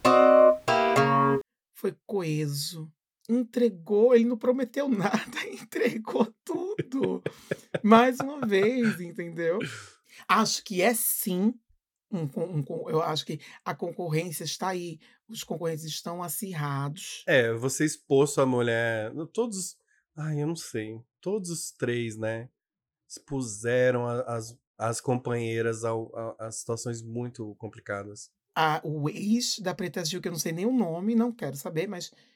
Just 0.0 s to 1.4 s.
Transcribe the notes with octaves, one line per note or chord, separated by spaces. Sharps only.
C4 F#4 D5 D#5
A#3 B3 E4 G4
C#3 A#3